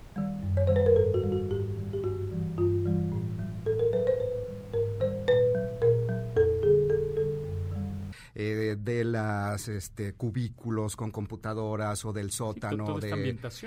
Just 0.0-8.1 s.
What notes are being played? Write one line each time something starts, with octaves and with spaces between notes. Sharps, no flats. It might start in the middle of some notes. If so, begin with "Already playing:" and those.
D#3 G3
F#2
C#5
D#3 G3 C5
B4
A#4
G#2 A4
F#4
D#3 G3
F#4
G#2 G4
D#3 G3
G4
G2 F#4
E3 G3
G2 F4
E3 G3
A2
F#3
A2 A4
A#4
F#3 B4
C5
G#2 B4
D#3 G3
G#2 A#4
D#3 G3 C5
A#2 B4
F#3
A#2 A#4
F#3
F2 A4
D3 G3 G#4
F2 A4
D3 G3 A4
F#2
D#3 G3